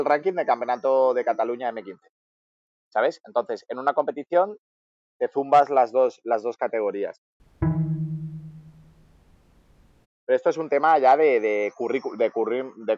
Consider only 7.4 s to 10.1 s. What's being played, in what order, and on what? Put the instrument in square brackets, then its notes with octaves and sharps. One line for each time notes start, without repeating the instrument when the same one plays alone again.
[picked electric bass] D#3 E3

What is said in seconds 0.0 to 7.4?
el ranking de campeonato de Cataluña M15. ¿Sabes? Entonces, en una competición te zumbas las dos, las dos categorías.